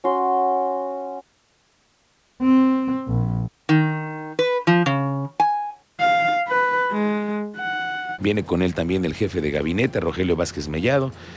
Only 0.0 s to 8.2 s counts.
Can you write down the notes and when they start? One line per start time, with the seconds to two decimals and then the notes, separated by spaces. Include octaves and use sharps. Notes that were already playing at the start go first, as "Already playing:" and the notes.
0.04 C#4 F#4 C6
2.42 C4
3.08 A#1
3.69 D#3
4.39 B4
4.67 F3
4.86 C#3
5.40 G#5
6.00 F5
6.49 B4
6.92 G#3
7.57 F#5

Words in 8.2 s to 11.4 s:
Viene con él también el jefe de gabinete, Rogelio Vázquez Mellado,